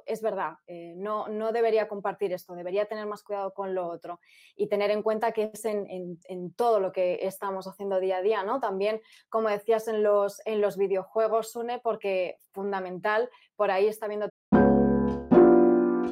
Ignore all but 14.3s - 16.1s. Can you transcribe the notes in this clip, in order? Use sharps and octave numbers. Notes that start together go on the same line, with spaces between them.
C#2 B3 C#5 G6
F#3 B3 D4 E4 F4 G4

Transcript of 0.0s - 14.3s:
es verdad, eh, no, no debería compartir esto, debería tener más cuidado con lo otro y tener en cuenta que es en, todo lo que estamos haciendo día a día, ¿no? También, como decías, en los, en los videojuegos, Sune, porque fundamental, por ahí está habiendo